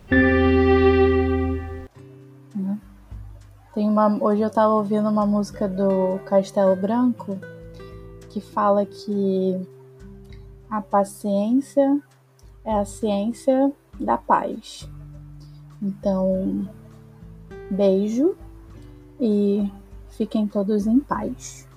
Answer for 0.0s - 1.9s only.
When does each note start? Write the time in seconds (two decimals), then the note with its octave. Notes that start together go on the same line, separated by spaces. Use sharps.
0.11 E2 C4 G4 A6